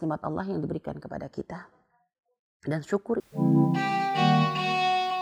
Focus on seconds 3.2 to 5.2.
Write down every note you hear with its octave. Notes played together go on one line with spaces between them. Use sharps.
D3 F3 G#3 C4 E4
G4
D#3 G3 A#3 F#4
F#4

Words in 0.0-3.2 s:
nikmat Allah yang diberikan kepada kita. Dan syukur